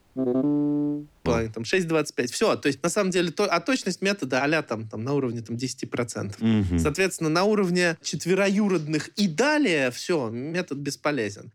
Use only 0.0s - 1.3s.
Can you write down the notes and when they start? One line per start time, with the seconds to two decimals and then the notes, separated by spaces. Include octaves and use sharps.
0.17 C3
0.25 B2
0.34 C3
0.43 D3